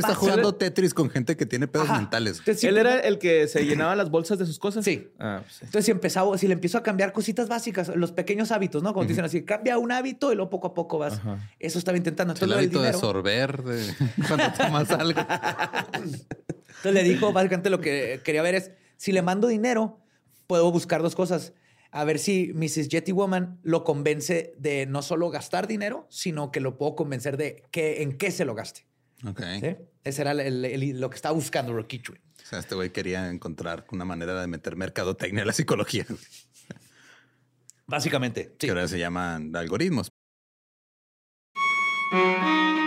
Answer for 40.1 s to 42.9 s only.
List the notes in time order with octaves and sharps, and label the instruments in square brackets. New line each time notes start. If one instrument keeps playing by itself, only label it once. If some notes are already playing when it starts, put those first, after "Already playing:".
[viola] C#6
F#3
D#4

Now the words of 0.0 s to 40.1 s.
está jugando Tetris con gente que tiene pedos Ajá. mentales. Entonces, ¿Él era el que se llenaba las bolsas de sus cosas? Sí. Ah, pues sí. Entonces, si empezaba, si le empiezo a cambiar cositas básicas, los pequeños hábitos, ¿no? Como dicen así, cambia un hábito y luego poco a poco vas. Ajá. Eso estaba intentando. El Entonces, del hábito de sorber de cuando tomas algo. Entonces le dijo, básicamente lo que quería ver es, si le mando dinero, puedo buscar dos cosas. A ver si Mrs. Jetty Woman lo convence de no solo gastar dinero, sino que lo puedo convencer de que, en qué se lo gaste. Ok. ¿Sí? Ese era el- el- lo que estaba buscando Rocky Chue. O sea, este güey quería encontrar una manera de meter mercadotecnia a la psicología. Básicamente, sí. Que ahora se llaman algoritmos,